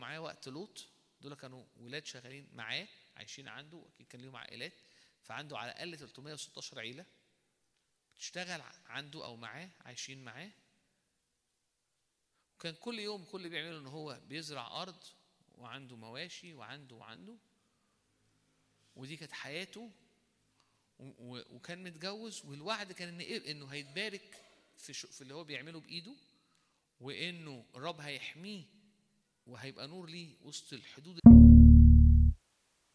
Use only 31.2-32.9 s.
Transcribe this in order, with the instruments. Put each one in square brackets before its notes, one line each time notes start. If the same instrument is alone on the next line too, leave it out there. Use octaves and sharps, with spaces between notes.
[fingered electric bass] D1 A#3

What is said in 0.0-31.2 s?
معاه وقت لوط. دول كانوا ولاد شغالين معاه عايشين عنده أكيد كان ليهم عائلات. فعنده على الأقل 316 عيلة بتشتغل عنده أو معاه عايشين معاه. وكان كل يوم كل اللي بيعمله إن هو بيزرع أرض وعنده مواشي وعنده وعنده. ودي كانت حياته. وكان متجوز والوعد كان ان إيه؟ إنه هيتبارك في في اللي هو بيعمله بإيده وإنه الرب هيحميه وهيبقى نور ليه وسط الحدود